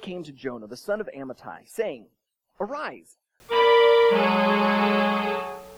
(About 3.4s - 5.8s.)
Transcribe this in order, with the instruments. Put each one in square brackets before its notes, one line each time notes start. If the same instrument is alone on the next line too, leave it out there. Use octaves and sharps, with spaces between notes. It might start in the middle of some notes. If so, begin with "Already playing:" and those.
[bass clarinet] A#4 [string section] D5 B5 D6
[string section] F#3 G#4 A4 [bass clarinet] G#3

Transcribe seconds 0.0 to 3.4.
came to Jonah, the son of Amittai, saying, Arise,